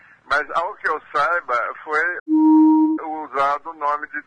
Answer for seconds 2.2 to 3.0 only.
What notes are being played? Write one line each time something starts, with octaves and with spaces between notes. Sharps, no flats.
D#4